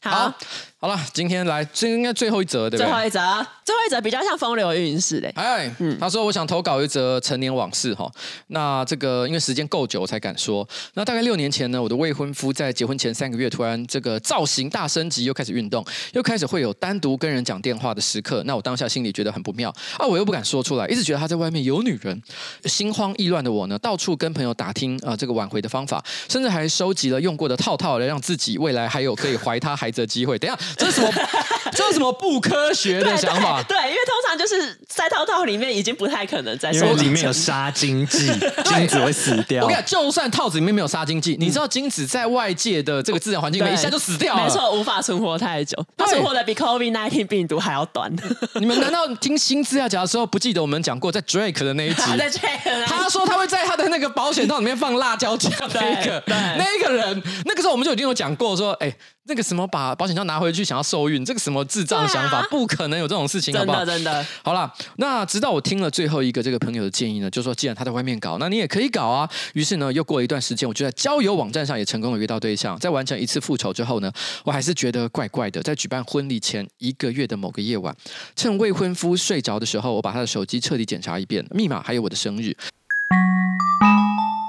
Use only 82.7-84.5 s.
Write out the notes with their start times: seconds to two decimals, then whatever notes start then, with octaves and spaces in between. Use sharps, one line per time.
82.90 G#6
83.11 F#3 A#6 B6
83.60 D6
83.81 G#3 B5 E7
83.97 G#5
84.18 A5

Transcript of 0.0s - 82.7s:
好。好好了，今天来这应该最后一则，对不对？最后一则，最后一则比较像风流韵事嘞。哎，嗯，他说我想投稿一则陈年往事哈。那这个因为时间够久，我才敢说。那大概六年前呢，我的未婚夫在结婚前三个月，突然这个造型大升级，又开始运动，又开始会有单独跟人讲电话的时刻。那我当下心里觉得很不妙啊，我又不敢说出来，一直觉得他在外面有女人。心慌意乱的我呢，到处跟朋友打听啊这个挽回的方法，甚至还收集了用过的套套，来让自己未来还有可以怀他孩子的机会。等一下。这是什么？这是什么不科学的想法？对，对，因为通常就是在套套里面已经不太可能再因为里面有杀精剂，精子会死掉。我跟你讲，就算套子里面没有杀精剂，嗯、你知道精子在外界的这个自然环境里面一下就死掉了，没错，无法存活太久，它存活的比 COVID-19 病毒还要短。你们难道听新资料夹的时候不记得我们讲过在 Drake 的那一集？在 Drake 他说他会在他的那个保险套里面放辣椒酱，那一个，那一个人，那个时候我们就已经有讲过说，哎。那个什么，把保险箱拿回去想要受孕，这个什么智障想法，啊、不可能有这种事情，好不好？真的，真的。好了，那直到我听了最后一个这个朋友的建议呢，就说既然他在外面搞，那你也可以搞啊。于是呢，又过了一段时间，我就在交友网站上也成功的约到对象。在完成一次复仇之后呢，我还是觉得怪怪的。在举办婚礼前一个月的某个夜晚，趁未婚夫睡着的时候，我把他的手机彻底检查一遍，密码还有我的生日，